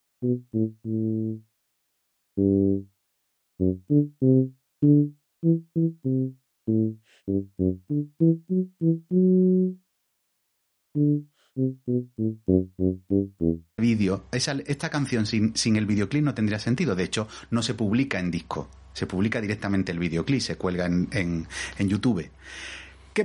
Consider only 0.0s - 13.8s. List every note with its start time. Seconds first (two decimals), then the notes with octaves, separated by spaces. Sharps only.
0.23 B2
0.54 A2
0.85 A2
2.38 G2
3.60 F#2
3.91 D3
4.22 C3
4.82 D3
5.44 E3
5.76 E3
6.05 C3
6.67 A2
7.28 G2
7.59 F#2
7.90 D3
8.21 E3
8.51 F#3
8.82 E3
9.12 F#3
10.96 D3
11.58 C3
11.88 B2
12.18 A2
12.48 F#2
12.80 F#2
13.11 G2
13.41 E2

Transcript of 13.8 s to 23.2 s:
vídeo, esta canción sin, sin el videoclip no tendría sentido. De hecho, no se publica en disco. Se publica directamente el videoclip, se cuelga en, en, en YouTube. ¿Qué